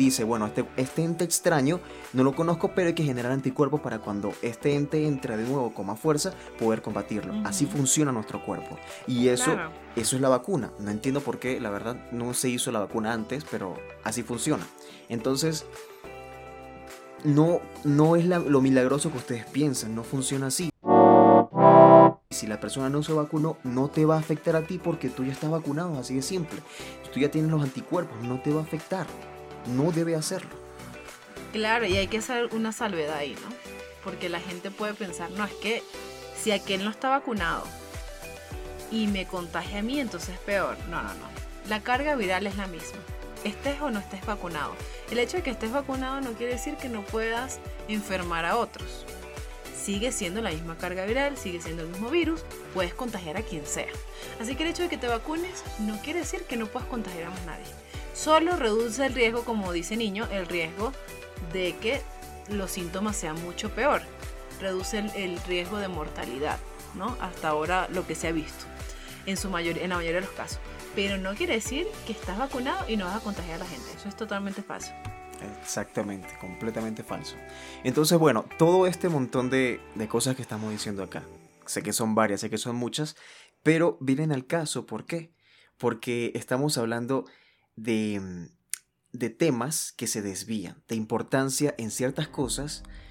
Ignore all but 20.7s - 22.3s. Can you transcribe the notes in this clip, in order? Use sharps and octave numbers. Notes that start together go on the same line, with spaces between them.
A2 F#3 A#3 D4 F#4
C3 E3 G3 C4 E4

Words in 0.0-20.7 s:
dice, bueno, este, este ente extraño no lo conozco, pero hay que generar anticuerpos para cuando este ente entre de nuevo con más fuerza, poder combatirlo. Así funciona nuestro cuerpo. Y eso, eso es la vacuna. No entiendo por qué, la verdad, no se hizo la vacuna antes, pero así funciona. Entonces, no, no es lo milagroso que ustedes piensan, no funciona así.